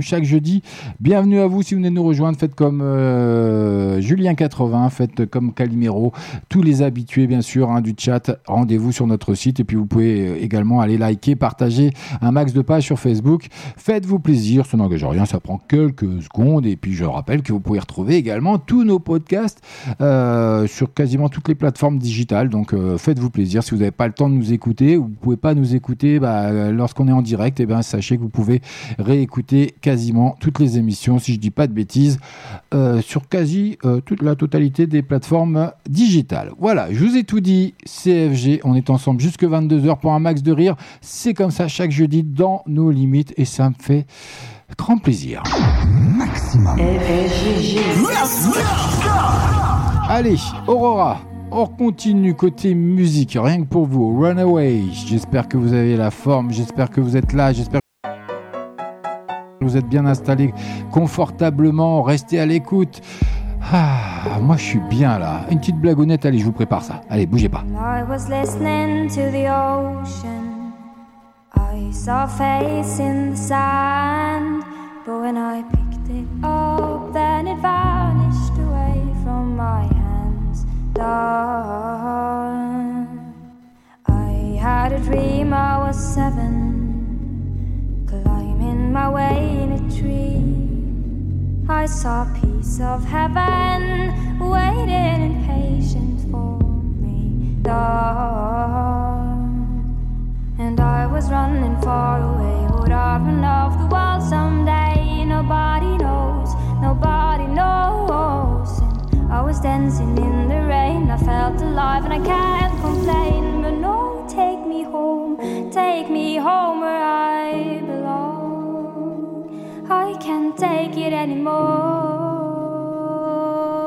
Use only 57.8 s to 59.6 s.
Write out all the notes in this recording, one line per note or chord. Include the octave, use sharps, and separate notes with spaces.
G#2 D5 F#5
F#3 B4 D5
B3 C#5 E5
F#3 E5 G#5
F#3 E5 G#5
F#3 F#5 A5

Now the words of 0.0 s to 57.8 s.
chaque jeudi. Bienvenue à vous si vous venez de nous rejoindre. Faites comme euh, Julien80. Faites comme Calimero. Tous les habitués, bien sûr, hein, du chat. Rendez-vous sur notre site. Et puis vous pouvez euh, également aller liker, partager un max de pages sur Facebook. Faites-vous plaisir. Ça n'engage rien. Ça prend quelques secondes. Et puis je rappelle que vous pouvez retrouver également tous nos podcasts euh, sur quasiment toutes les plateformes digitales. Donc faites-vous plaisir. Si vous n'avez pas le temps de nous écouter ou vous pouvez pas nous écouter bah, euh, lorsqu'on est en direct, et ben sachez que vous pouvez réécouter quasiment toutes les émissions, si je dis pas de bêtises, euh, sur quasi euh, toute la totalité des plateformes digitales. Voilà, je vous ai tout dit. CFG, on est ensemble jusque 22h pour un max de rire. C'est comme ça chaque jeudi dans nos limites et ça me fait grand plaisir. Maximum. Allez, Aurora, on continue côté musique, rien que pour vous. Runaway, j'espère que vous avez la forme, j'espère que vous êtes là, j'espère